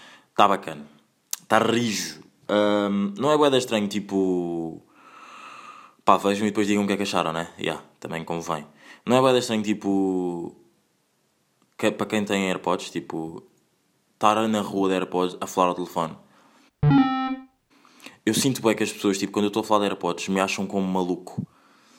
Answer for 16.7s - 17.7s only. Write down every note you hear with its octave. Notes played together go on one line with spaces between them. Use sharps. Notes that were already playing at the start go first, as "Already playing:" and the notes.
D3
C#4
C4